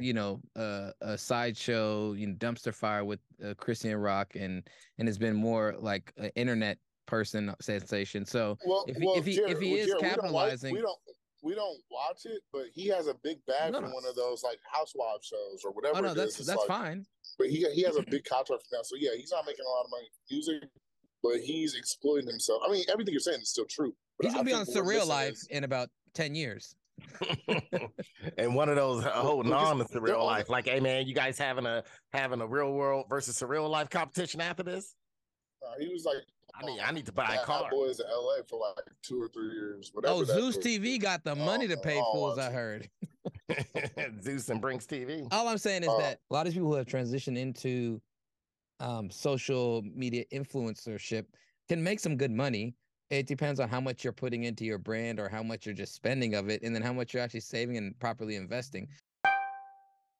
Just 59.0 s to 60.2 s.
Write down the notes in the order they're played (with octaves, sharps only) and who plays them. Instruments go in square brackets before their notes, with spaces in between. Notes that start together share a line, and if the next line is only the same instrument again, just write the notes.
[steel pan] G5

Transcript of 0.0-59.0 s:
you know uh, a sideshow, you know, dumpster fire with uh, Chrisean Rock, and and has been more like an internet person sensation. So Well, if he, well, if he Jared, if he is Jared, we don't like- capitalizing, we don't watch it, but he has a big bag No, from no. one of those like housewife shows or whatever. oh no, it that's. It's that's like- fine. But he he has a big contract from now, so yeah, he's not making a lot of money from music, but he's exploiting himself. I mean, everything you're saying is still true. But He's gonna be on think what we're Surreal Life is- in about ten years. and one of those uh, holding on to surreal life. Like, hey man, you guys having a having a real world versus surreal life competition after this? Uh, he was like, I need I need to buy a Bad car. Boys in LA for like two or three years. Whatever Oh, Zeus was. TV got the money to Oh, pay oh, fools. I heard. Zeus and Brinks TV. All I'm saying is Oh. that a lot of people who have transitioned into um, social media influencership can make some good money. It depends on how much you're putting into your brand or how much you're just spending of it, and then how much you're actually saving and properly investing.